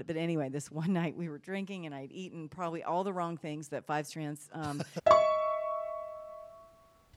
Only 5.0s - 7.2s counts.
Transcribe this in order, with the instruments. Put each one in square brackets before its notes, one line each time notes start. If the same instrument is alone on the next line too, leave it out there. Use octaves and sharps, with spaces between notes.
[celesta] D#5 [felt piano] E5 C#6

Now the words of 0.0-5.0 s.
But anyway this one night we were drinking and i'd eaten probably all the wrong things that five strands um,